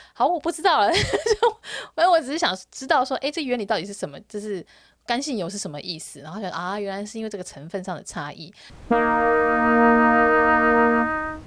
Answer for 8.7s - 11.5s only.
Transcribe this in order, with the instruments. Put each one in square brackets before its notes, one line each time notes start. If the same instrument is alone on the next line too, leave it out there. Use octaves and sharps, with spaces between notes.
[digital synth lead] A#3 [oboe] D#4